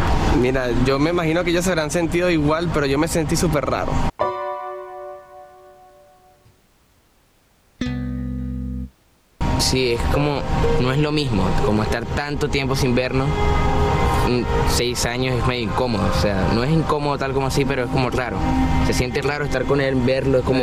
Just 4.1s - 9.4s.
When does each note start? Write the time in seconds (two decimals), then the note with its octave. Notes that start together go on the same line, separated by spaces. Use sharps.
4.19 F#4 D5 B5 C6
7.81 C2 B3